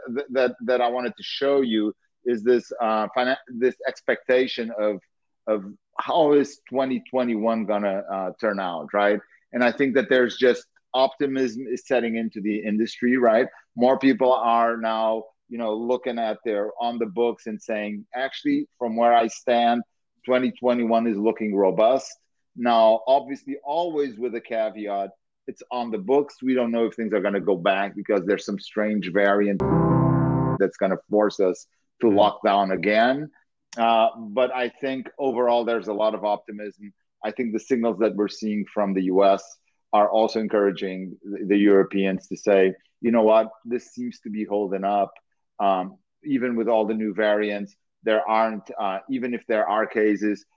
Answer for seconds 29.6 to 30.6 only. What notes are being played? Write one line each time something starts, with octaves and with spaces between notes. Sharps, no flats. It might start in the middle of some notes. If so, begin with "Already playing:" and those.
Already playing: D2 C3 G3
E3
C3